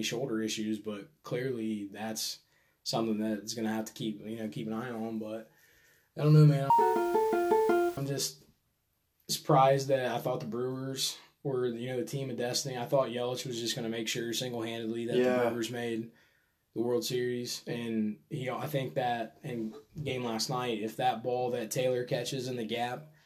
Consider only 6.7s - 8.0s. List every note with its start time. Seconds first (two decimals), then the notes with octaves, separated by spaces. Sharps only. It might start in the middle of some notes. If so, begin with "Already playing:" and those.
Already playing: A#5
6.78 F#4 A4
6.96 F4
7.14 A4
7.33 F4
7.51 A4
7.69 F4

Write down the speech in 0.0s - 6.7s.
shoulder issues, but clearly that's something that's going to have to keep, you know, keep an eye on. But I don't know, man.